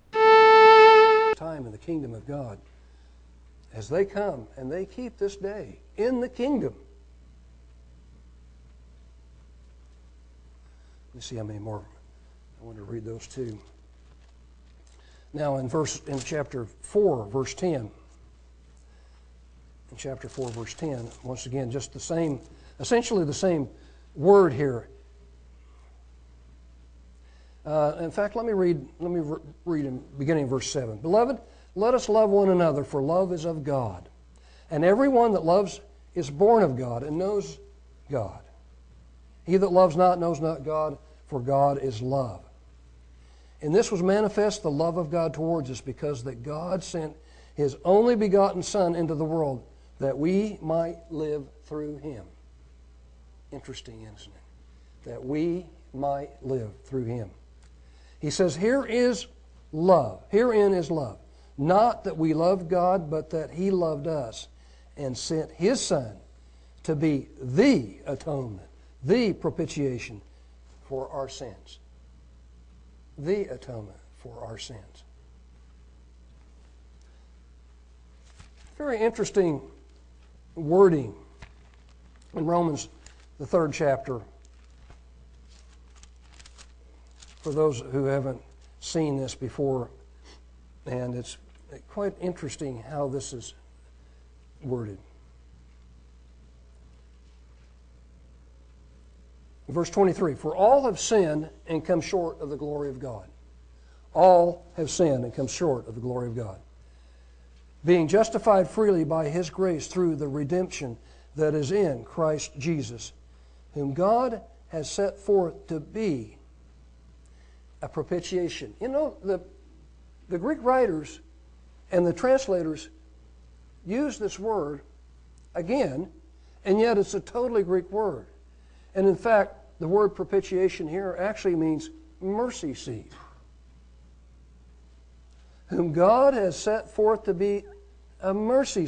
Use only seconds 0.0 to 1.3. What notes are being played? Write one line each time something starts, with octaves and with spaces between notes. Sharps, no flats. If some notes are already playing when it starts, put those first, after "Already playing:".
A4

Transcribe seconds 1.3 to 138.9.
time in the kingdom of God as they come and they keep this day in the kingdom. Let me see how many more. I want to read those two. Now in verse in chapter 4, verse 10. In chapter 4, verse 10, once again, just the same, essentially the same word here. Uh, in fact, let me read. Let me re- read in beginning of verse seven. Beloved, let us love one another, for love is of God, and everyone that loves is born of God and knows God. He that loves not knows not God, for God is love. And this was manifest the love of God towards us, because that God sent His only begotten Son into the world that we might live through Him. Interesting, isn't it? That we might live through Him. He says, Here is love. Herein is love. Not that we loved God, but that He loved us and sent His Son to be the atonement, the propitiation for our sins. The atonement for our sins. Very interesting wording in Romans, the third chapter for those who haven't seen this before, and it's quite interesting how this is worded. Verse 23 For all have sinned and come short of the glory of God. All have sinned and come short of the glory of God. Being justified freely by His grace through the redemption that is in Christ Jesus, whom God has set forth to be a propitiation. You know, the, the Greek writers and the translators use this word again, and yet it's a totally Greek word. And in fact, the word propitiation here actually means mercy seat. Whom God has set forth to be a mercy